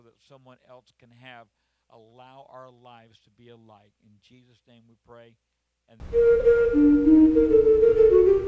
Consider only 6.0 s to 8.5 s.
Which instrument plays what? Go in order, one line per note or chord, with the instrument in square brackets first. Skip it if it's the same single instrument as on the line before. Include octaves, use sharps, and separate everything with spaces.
[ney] A#4
C5
A#4
D4
D#4
A#4
A4
A4
A#4
A4
F#4
G4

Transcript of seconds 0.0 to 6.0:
that someone else can have. Allow our lives to be a light. In Jesus' name we pray. And